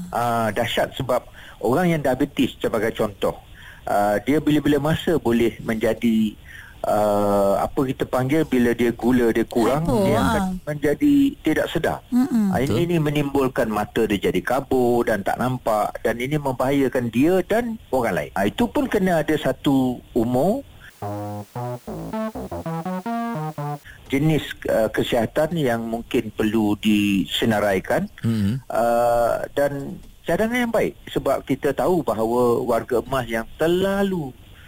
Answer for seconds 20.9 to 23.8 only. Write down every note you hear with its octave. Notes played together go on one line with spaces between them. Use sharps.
G#2
B2
A1
A3
C2
F2
E3
F#3
A#3
D#3
D3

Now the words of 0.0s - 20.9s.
Uh, dahsyat sebab orang yang diabetes sebagai contoh uh, dia bila-bila masa boleh menjadi uh, apa kita panggil bila dia gula dia kurang Hypo, dia akan ha. menjadi tidak sedar. Uh, ini, ini menimbulkan mata dia jadi kabur dan tak nampak dan ini membahayakan dia dan orang lain. Uh, itu pun kena ada satu umur